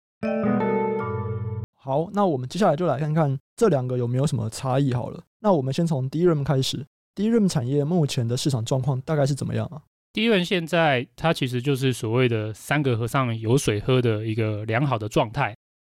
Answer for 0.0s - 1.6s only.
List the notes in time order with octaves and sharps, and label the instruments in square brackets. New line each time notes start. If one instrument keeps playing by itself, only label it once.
[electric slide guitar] A3 [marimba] D5 D#5 G5
[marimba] B2 G3 [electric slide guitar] G#3 B3
[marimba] F#4 A#4 [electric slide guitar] A4
[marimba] G2 A#2 F6